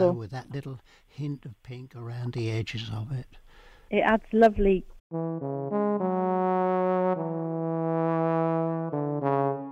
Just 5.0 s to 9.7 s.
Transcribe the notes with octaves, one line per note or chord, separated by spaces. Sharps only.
E3
C#3
G#3
F#3
E3
D3
C#3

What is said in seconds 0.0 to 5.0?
yellow with that little hint of pink around the edges of it. It adds lovely